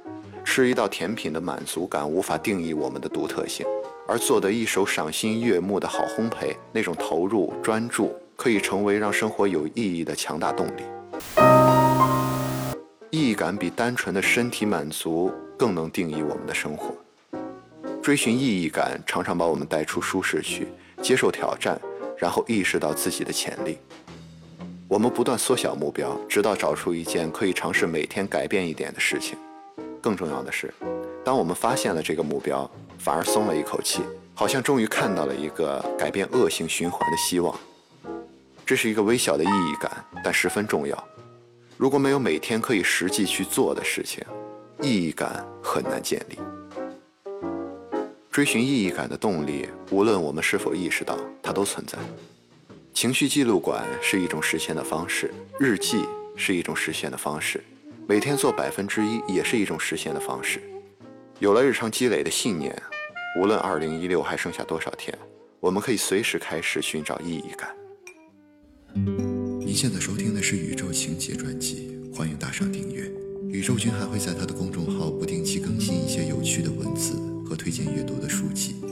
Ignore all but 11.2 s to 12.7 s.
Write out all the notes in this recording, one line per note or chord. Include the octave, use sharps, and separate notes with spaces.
C2 C3 F#3 D#5
A#5
C6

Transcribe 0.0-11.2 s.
吃一道甜品的满足感无法定义我们的独特性，而做得一手赏心悦目的好烘焙，那种投入专注可以成为让生活有意义的强大动力。